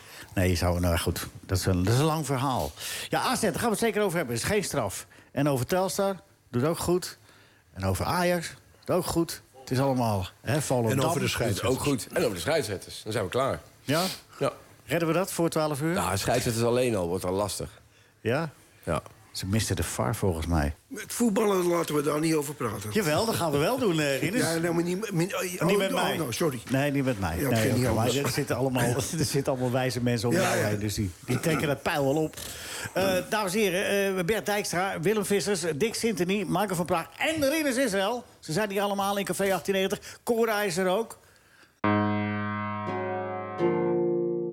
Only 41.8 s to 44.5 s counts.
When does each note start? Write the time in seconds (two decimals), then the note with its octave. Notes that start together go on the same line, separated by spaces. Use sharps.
41.84 G#2
42.87 F#3 C#4 G#5
43.58 D3 F3 A#3